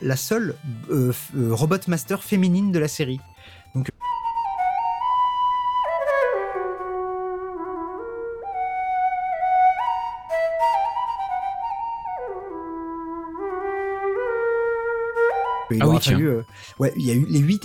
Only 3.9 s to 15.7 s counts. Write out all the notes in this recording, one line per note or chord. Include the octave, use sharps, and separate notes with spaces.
B5
A#5
A#5
A#5
G5
F#5
G5
A#5
B5
D5
E5
C#5
D5
C#5
B4
G4
F#4
F#4
E4
F#4
E4
F#4
A#4
G5
F#5
E5
F#5
B5
A#5
E5
A#5
G5
A#5
B5
A#5
G5
F#5
G5
A#5
G5
A#5
F#5
B4
G4
F#4
G4
E4
G4
F#4
G4
B4
A#4
A#4
G5
B5